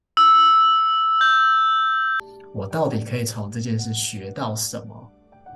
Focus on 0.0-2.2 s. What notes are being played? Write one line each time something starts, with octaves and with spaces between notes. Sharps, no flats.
E6
G6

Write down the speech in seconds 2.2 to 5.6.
我到底可以从这件事学到什么